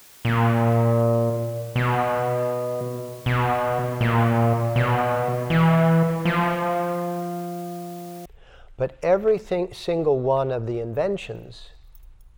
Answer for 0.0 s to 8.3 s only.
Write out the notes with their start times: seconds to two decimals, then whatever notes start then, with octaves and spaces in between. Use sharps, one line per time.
0.25 A#2
1.76 B2
3.26 B2
4.01 A#2
4.76 B2
5.50 E3
6.25 F3